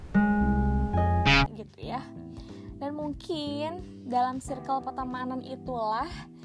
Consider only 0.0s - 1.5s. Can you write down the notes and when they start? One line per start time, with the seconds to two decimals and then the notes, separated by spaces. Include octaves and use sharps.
0.14 G#3
0.41 C2
0.93 F2 D#5 G#5
1.27 D#1 C#3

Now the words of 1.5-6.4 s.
gitu ya dan mungkin dalam circle pertemanan itulah